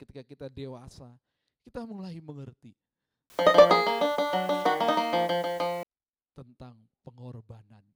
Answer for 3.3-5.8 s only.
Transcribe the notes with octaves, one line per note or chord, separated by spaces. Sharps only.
F3
D#5
F3 D5
A#3 G#4
A#3
D4
D4
F#3
D4
D#3 F#4
A#3
D#4
A#3
F3
F3
F3
F3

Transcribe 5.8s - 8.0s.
tentang pengorbanan